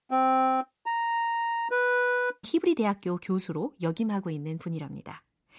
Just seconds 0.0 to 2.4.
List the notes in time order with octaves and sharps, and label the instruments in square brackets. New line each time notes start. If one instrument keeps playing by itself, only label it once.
[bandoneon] C4
A#5
B4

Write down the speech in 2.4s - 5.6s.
히브리 대학교 교수로 역임하고 있는 분이랍니다.